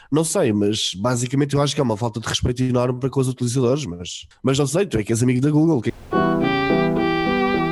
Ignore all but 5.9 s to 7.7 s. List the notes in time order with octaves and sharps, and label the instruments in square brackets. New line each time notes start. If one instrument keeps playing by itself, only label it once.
[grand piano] E3 G3 B3 E4 [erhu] F#4
[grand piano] C#3 [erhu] G4
[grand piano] E3 G3 B3 E4
[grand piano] E3 [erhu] G4
[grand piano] G3 B3
E3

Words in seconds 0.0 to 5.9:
Não sei, mas basicamente eu acho que é uma falta de respeito enorme para com os utilizadores, mas, mas não sei, tu é que és amigo da Google, o que